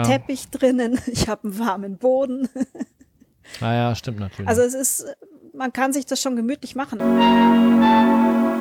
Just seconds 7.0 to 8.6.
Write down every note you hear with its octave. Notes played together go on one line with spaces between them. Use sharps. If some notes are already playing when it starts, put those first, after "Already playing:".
Already playing: F#3 A#3 C#4 E4
A#5
A5